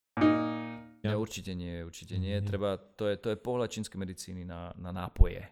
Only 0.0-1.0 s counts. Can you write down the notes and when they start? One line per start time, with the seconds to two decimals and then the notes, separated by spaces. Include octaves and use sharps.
0.17 A#2 D#4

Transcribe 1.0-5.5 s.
Nie, určite nie, určite nie. nie. Treba, to, je, to je pohľad čínskej medicíny na, na nápoje.